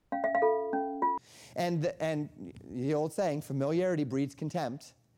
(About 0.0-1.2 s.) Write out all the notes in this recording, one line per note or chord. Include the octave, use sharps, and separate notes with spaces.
C#4 F5
E5
F5
F4 A4
C#4
F4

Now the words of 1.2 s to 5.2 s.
And, and the old saying, familiarity breeds contempt.